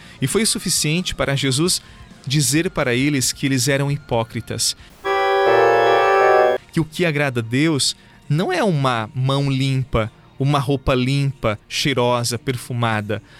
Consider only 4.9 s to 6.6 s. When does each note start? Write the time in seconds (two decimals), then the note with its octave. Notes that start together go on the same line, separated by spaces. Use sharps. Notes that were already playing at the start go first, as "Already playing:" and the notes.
5.05 E4 G4 B4 C#5 G#6
5.46 A#2 A4
5.86 G4
6.20 B2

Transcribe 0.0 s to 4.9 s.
E foi suficiente para Jesus dizer para eles que eles eram hipócritas,